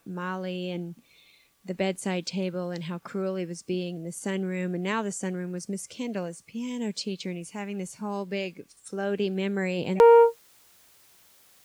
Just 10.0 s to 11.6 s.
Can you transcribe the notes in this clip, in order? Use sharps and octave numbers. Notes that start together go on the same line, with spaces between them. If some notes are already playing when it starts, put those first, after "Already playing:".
Already playing: A#4